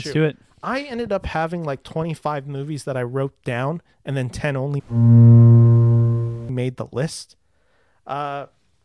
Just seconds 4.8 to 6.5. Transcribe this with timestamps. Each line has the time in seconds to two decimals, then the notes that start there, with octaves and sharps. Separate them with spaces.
4.92 A#2